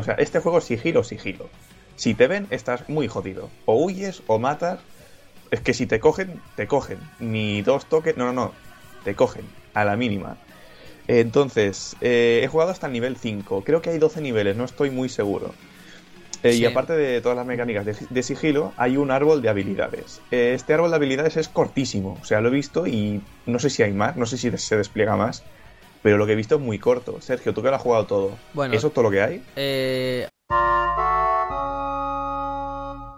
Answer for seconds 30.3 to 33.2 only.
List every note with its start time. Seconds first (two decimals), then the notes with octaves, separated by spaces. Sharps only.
30.50 G#1 F4 D5 A#5
30.97 F#4 A4 E5
31.50 D#1 C#4 D#6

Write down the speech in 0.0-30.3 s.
sea, este juego es sigilo, sigilo. Si te ven, estás muy jodido. O huyes o matas. Es que si te cogen, te cogen. Ni dos toques. No, no, no. Te cogen. A la mínima. Entonces, eh, he jugado hasta el nivel 5. Creo que hay 12 niveles, no estoy muy seguro. Eh, Sí. Y aparte de todas las mecánicas de, de sigilo, hay un árbol de habilidades. Eh, este árbol de habilidades es cortísimo. O sea, lo he visto y no sé si hay más, no sé si se despliega más. Pero lo que he visto es muy corto. Sergio, tú que lo has jugado todo. Bueno. ¿Eso es todo lo que hay? Eh,